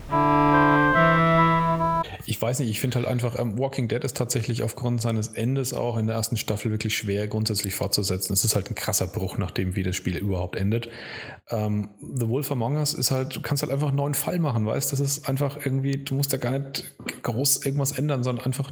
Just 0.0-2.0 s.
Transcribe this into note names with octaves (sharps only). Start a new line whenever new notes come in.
D3 E4
C5
E3 E5
E4
E4